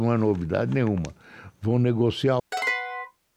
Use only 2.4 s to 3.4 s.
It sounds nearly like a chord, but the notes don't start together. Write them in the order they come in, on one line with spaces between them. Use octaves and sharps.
F#5 E5 C6 B4